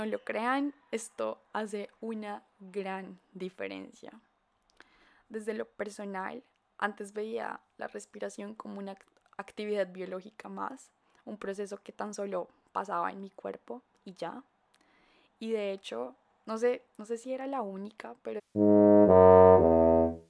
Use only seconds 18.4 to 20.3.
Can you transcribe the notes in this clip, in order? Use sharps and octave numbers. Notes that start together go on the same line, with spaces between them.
G#2
F#2
E2